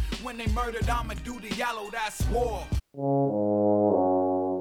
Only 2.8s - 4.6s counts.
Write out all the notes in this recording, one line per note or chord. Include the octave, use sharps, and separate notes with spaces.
C#3
G#2
F#2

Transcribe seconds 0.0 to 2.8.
When they murdered I'ma do the yellow, that's war.